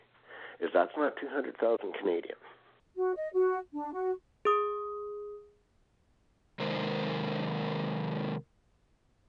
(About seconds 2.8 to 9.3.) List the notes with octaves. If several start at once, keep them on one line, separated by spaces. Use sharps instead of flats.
F#4
D#5
F#4
D4
F#4
G#4 D#6
C3 D#3 G#3 A#4 C5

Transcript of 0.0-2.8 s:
is that's not two hundred thousand Canadian.